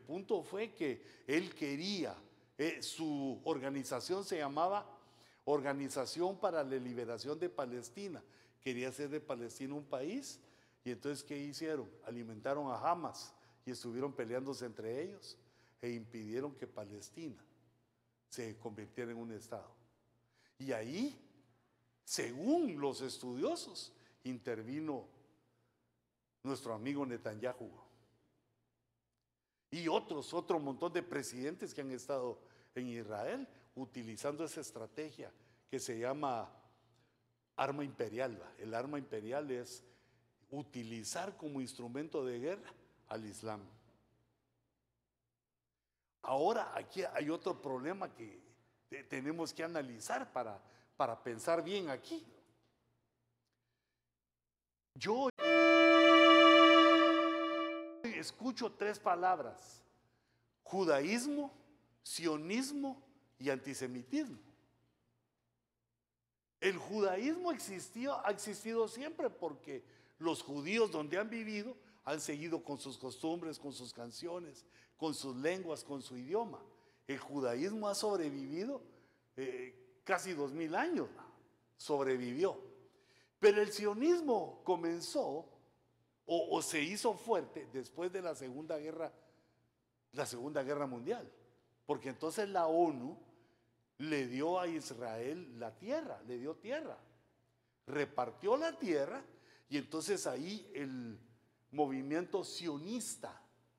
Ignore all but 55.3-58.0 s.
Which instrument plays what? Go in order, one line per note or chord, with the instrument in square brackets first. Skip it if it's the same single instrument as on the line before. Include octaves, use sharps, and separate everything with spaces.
[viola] E4 D5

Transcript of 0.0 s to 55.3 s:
punto fue que él quería, eh, su organización se llamaba Organización para la Liberación de Palestina. Quería hacer de Palestina un país. Y entonces, ¿qué hicieron? Alimentaron a Hamas y estuvieron peleándose entre ellos e impidieron que Palestina se convirtiera en un Estado. Y ahí, según los estudiosos, intervino nuestro amigo Netanyahu y otros, otro montón de presidentes que han estado en Israel utilizando esa estrategia que se llama arma imperial. El arma imperial es utilizar como instrumento de guerra al Islam. Ahora aquí hay otro problema que tenemos que analizar para, para pensar bien aquí. Yo